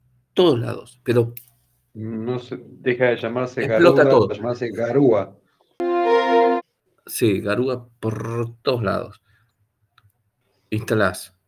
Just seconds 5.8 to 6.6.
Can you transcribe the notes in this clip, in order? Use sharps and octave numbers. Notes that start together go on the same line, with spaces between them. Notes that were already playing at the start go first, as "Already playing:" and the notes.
Already playing: C4 F4
A#4